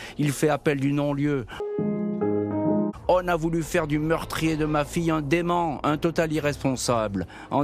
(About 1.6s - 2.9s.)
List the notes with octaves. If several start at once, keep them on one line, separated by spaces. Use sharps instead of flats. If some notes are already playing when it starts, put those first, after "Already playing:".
Already playing: G#4
F3 G#3
G#2 G#4
D#4
F3 G#3